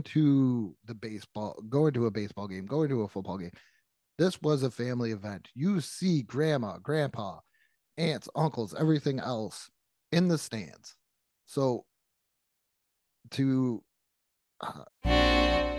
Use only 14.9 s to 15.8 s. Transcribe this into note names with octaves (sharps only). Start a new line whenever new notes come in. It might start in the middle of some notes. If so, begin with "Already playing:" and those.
A#1 C4 D4 F#4